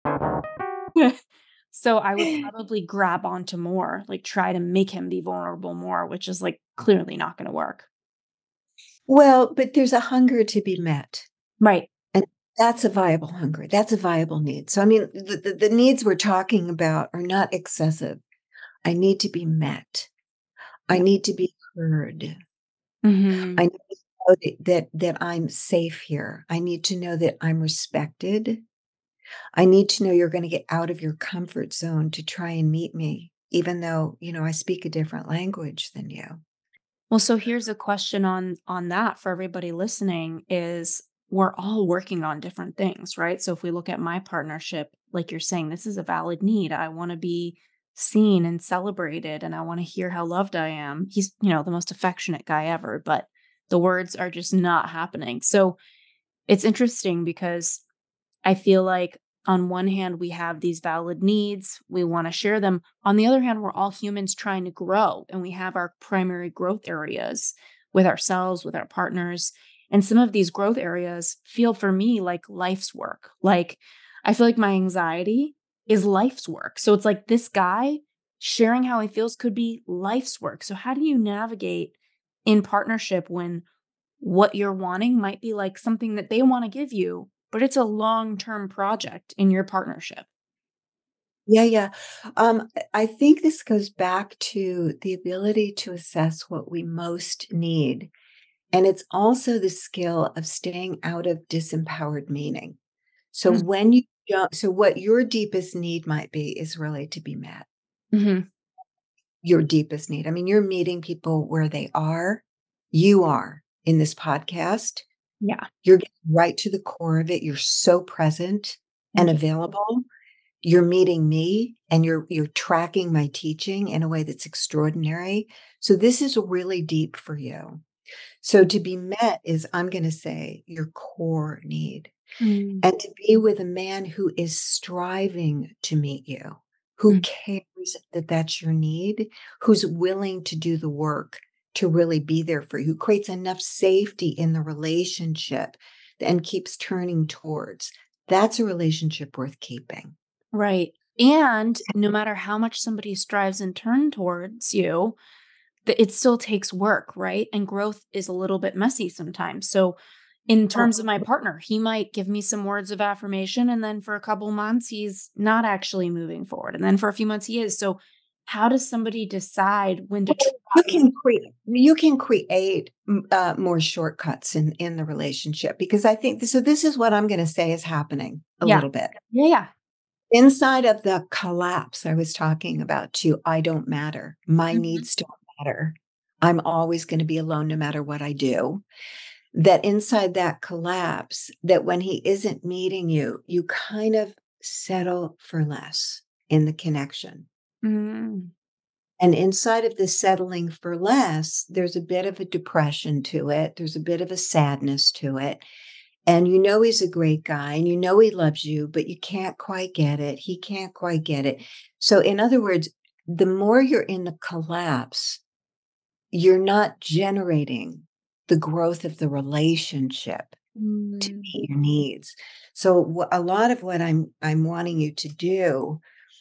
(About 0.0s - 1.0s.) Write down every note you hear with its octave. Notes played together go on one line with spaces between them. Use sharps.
D3 B3 C#4 E4 C5 G#5
D2 C3 D#3 F#3
D#5
F#4 G4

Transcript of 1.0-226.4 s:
so I would probably grab onto more, like try to make him be vulnerable more, which is like clearly not going to work. Well, but there's a hunger to be met. Right. And that's a viable hunger. That's a viable need. So I mean the, the, the needs we're talking about are not excessive. I need to be met. I need to be heard. Mm-hmm. I need to know that, that, that I'm safe here. I need to know that I'm respected. I need to know you're going to get out of your comfort zone to try and meet me, even though, you know, I speak a different language than you. Well, so here's a question on on that for everybody listening is we're all working on different things, right? So if we look at my partnership, like you're saying, this is a valid need. I want to be seen and celebrated and I want to hear how loved I am. He's, you know, the most affectionate guy ever, but the words are just not happening. So it's interesting because I feel like on one hand, we have these valid needs, we want to share them. On the other hand, we're all humans trying to grow and we have our primary growth areas with ourselves, with our partners. And some of these growth areas feel for me like life's work. Like I feel like my anxiety is life's work. So it's like this guy sharing how he feels could be life's work. So how do you navigate in partnership when what you're wanting might be like something that they want to give you, but it's a long-term project in your partnership? Yeah, yeah. Um, I think this goes back to the ability to assess what we most need. And it's also the skill of staying out of disempowered meaning. So mm-hmm. when you so what your deepest need might be is really to be met. Mm-hmm. Your deepest need. I mean, you're meeting people where they are. You are in this podcast. Yeah. You're getting right to the core of it. You're so present mm-hmm. and available. You're meeting me and you're you're tracking my teaching in a way that's extraordinary. So this is really deep for you. So to be met is I'm going to say your core need. Mm. And to be with a man who is striving to meet you, who mm. cares that that's your need, who's willing to do the work to really be there for you, who creates enough safety in the relationship and keeps turning towards. That's a relationship worth keeping. Right. And no matter how much somebody strives and turn towards you, it still takes work, right? And growth is a little bit messy sometimes. So in terms of my partner. He might give me some words of affirmation, and then for a couple months, he's not actually moving forward. And then for a few months, he is. So, how does somebody decide when to? You can create. You can create uh, more shortcuts in in the relationship because I think so. This is what I'm going to say is happening a yeah. little bit. Yeah, yeah. Inside of the collapse I was talking about, too, I don't matter. My mm-hmm. needs don't matter. I'm always going to be alone no matter what I do that inside that collapse, that when he isn't meeting you, you kind of settle for less in the connection. Mm. And inside of the settling for less, there's a bit of a depression to it. There's a bit of a sadness to it. And you know he's a great guy and you know he loves you, but you can't quite get it. He can't quite get it. So, in other words, the more you're in the collapse, you're not generating the growth of the relationship mm. to meet your needs. So a lot of what I'm I'm wanting you to do